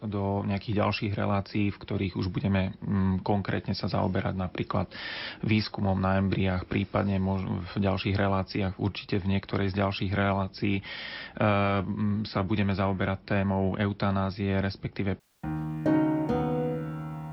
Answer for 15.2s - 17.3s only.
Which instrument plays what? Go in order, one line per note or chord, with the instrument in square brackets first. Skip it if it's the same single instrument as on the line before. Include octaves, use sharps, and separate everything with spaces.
[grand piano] D#2
[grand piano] C#3 F#3 C#4 [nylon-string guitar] D#4
[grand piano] D#2 [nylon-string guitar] B3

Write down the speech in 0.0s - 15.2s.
do nejakých ďalších relácií, v ktorých už budeme um, konkrétne sa zaoberať napríklad výskumom na embriách, prípadne v ďalších reláciách, určite v niektorej z ďalších relácií uh, sa budeme zaoberať témou eutanázie, respektíve